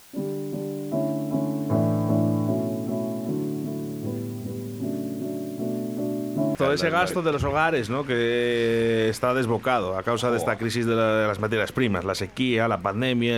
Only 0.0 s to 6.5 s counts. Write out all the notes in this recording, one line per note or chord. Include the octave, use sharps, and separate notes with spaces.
D3 G3 D4
D3 G3 D4
D3 A3 C#4 E4
D3 A3 C#4 E4
A2 E3 A3 D4
A2 E3 A3 D4
B2 A3 C#4 E4
B2 A3 C#4 E4
D3 F#3 A3 E4
D3 F#3 A3 E4
A2 G3 B3
A2 G3 B3
C#3 F#3 A3 D4
C#3 F#3 A3 D4
B2 A3 D4
B2 A3 D4
D3 A3 C#4 E4